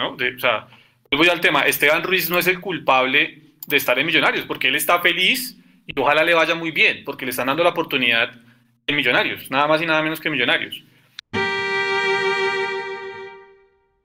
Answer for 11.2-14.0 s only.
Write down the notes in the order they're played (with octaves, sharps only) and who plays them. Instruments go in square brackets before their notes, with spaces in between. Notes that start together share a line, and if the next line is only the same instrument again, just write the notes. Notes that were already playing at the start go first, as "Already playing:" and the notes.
[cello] G4 A#4